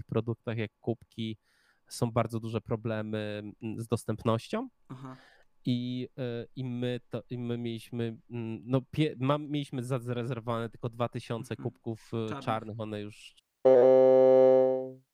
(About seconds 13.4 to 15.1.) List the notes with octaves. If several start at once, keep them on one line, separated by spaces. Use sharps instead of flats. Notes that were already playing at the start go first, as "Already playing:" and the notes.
C3
B2
C3